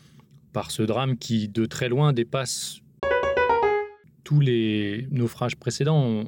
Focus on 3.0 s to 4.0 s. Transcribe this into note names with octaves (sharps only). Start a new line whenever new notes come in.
C#5
B4
C#5
B4
A#4
G#4